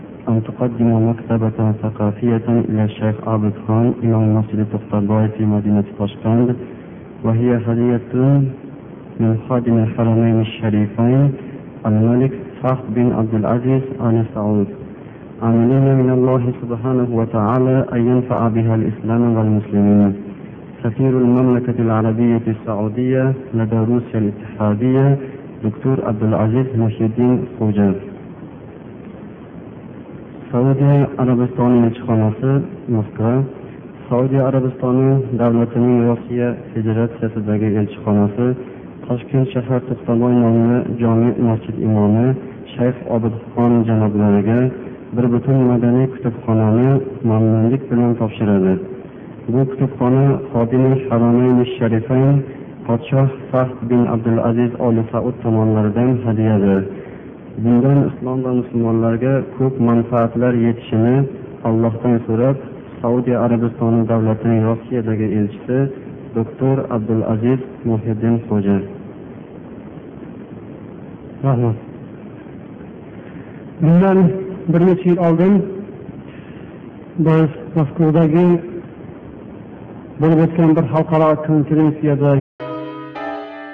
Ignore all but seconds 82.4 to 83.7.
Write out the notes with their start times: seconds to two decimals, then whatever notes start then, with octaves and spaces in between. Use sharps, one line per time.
82.60 C#3 D#4 B4
83.15 D4 G#4 D5 E5 G5 G#5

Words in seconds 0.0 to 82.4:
أن تقدم مكتبة ثقافية إلى الشيخ عابد خان إمام مسجد تختارباي في مدينة طشقند وهي هدية من خادم الحرمين الشريفين الملك فخر بن عبد العزيز آل سعود. عاملين من الله سبحانه وتعالى أن ينفع بها الإسلام والمسلمين. سفير المملكة العربية السعودية لدى روسيا الاتحادية دكتور عبد العزيز محي الدين خوجر سعودية عربستان نشخناصة مسكرا سعودية عربستان دولة من روسيا فدرات سيسدقى نشخناصة تشكين شهر تختلوي جامع مسجد إمامي شيخ عبد الخان جنب لرقى bir butun madaniy kutubxonani mamnunlik bilan topshiradi. Bu kutubxona xodimi haromayni sharifayn podshoh fahd bin abdulaziz oli saud tomonidan hadyadir bundan islom va musulmonlarga ko'p manfaatlar yetishini allohdan so'rab saudiya arabistoni davlatining rossiyadagi elchisi doktor abdulaziz muhiddin xo'ja. Rahmat. Bundan bir necha yil oldin biz moskvadagi bo'lib o'tgan bir xalqaro konferensiyada